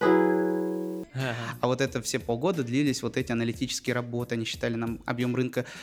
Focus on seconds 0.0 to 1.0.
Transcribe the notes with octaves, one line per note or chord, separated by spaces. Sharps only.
F#3 E4 G#4 B4